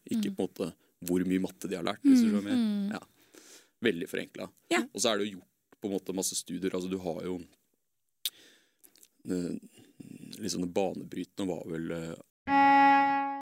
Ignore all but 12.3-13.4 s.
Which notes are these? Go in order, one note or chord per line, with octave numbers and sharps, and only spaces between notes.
C#4